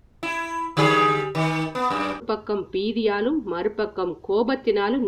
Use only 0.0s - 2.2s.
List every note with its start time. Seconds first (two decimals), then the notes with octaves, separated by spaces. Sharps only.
0.23 E4
0.77 D3 G3 G#4
1.35 D#3
1.75 B3
1.90 F#2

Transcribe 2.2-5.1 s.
பக்கம் பீதியாலும் மறுபக்கம் கோபத்தினாலும்